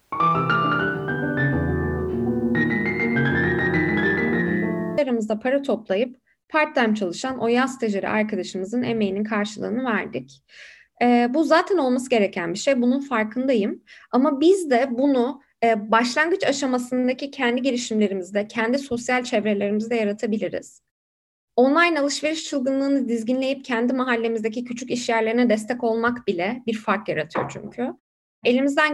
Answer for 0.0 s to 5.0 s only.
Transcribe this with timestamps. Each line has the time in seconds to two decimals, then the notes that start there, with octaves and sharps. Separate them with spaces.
0.12 C#6
0.20 E3 D6
0.34 C3 E6
0.49 A3 F6
0.63 D4
0.71 F6
0.79 G3 F#6
0.94 D3
1.08 B3 G6
1.22 D4
1.37 C#3 A6
1.52 E2
1.67 F#3
1.82 A3
1.96 F#3
2.12 A#2
2.26 B3
2.41 A#2
2.55 D#3 A#6
2.70 G#2 B6
2.85 F#3 C7
3.00 A#3 C7
3.14 C#3 G6
3.25 G#6
3.30 F2
3.35 A6
3.44 F#3 A#6
3.59 F2 A#6
3.73 D#3 B6
3.88 G#2 B6
3.97 G#6
4.03 G3 A6
4.17 A#3 B6
4.32 F3 A#6
4.47 G#2
4.62 A3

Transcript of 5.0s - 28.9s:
aramızda para toplayıp part-time çalışan o yaz stajyeri arkadaşımızın emeğinin karşılığını verdik. Ee, bu zaten olması gereken bir şey bunun farkındayım ama biz de bunu e, başlangıç aşamasındaki kendi girişimlerimizde kendi sosyal çevrelerimizde yaratabiliriz. Online alışveriş çılgınlığını dizginleyip kendi mahallemizdeki küçük iş yerlerine destek olmak bile bir fark yaratıyor çünkü. Elimizden